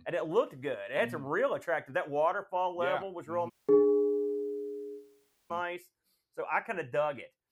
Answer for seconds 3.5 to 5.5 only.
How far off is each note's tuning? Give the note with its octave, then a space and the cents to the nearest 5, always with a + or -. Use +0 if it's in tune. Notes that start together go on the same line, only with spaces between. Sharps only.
D4 +5 G#4 +0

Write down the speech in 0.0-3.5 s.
and it looked good. It had some real attractive. That waterfall Yeah. level was real Mhm.